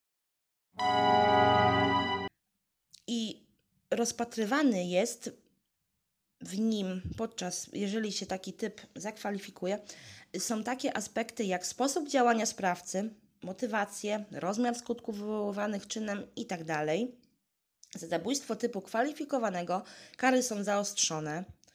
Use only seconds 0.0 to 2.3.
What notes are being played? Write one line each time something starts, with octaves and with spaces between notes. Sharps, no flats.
F#2 A#2 G#3 G4 F#5 B5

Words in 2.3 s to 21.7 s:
i rozpatrywany jest w nim podczas, jeżeli się taki typ zakwalifikuje, są takie aspekty jak sposób działania sprawcy, motywacje, rozmiar skutków wywoływanych czynem itd. Za zabójstwo typu kwalifikowanego kary są zaostrzone.